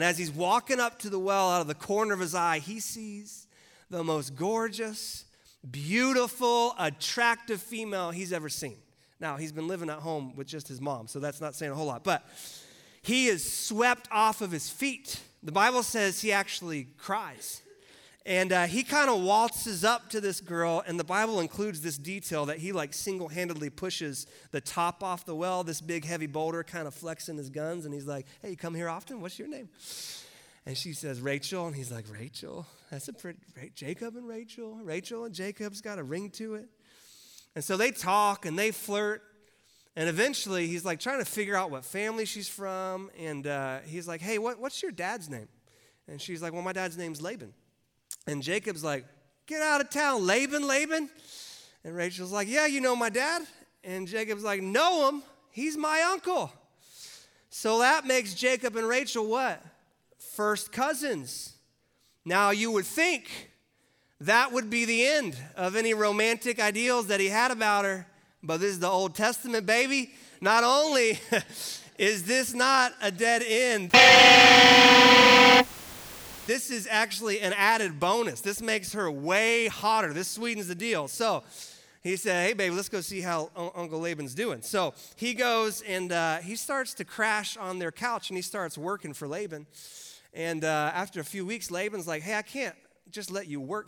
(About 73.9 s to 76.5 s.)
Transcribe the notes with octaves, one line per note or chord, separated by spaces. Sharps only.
B3 C4